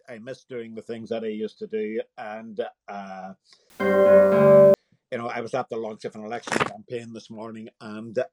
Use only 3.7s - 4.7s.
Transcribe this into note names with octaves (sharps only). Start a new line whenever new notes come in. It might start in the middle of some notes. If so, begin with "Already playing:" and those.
G2 C5
G2
D2